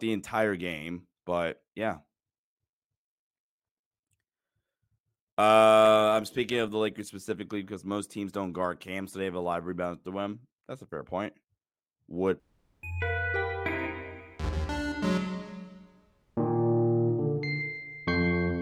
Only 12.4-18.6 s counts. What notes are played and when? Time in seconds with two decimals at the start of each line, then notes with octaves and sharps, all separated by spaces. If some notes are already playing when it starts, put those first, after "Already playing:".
12.83 F2 D#7
13.02 A#4 B4 F5
13.34 G4 A#4 G5
13.66 C4 D#4 E4 D7
14.39 A#1 D#2
14.52 D#2
14.69 D4
15.02 F#3 G#3
16.37 A#2 D#3
17.19 D3
17.43 C7
18.07 F2 C#6 G6 C7